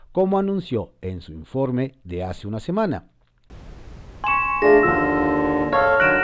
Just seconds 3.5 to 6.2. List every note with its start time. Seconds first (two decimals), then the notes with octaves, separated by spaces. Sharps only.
4.24 G#5 C6 C#6 E7
4.62 A3 D4 F4 G#4 D5 A#6
4.83 D#2 D3 F3 E6
5.73 A4 C#5 F5 F6
6.00 D3 D#3 F#3 F#6 A#6 D7 E7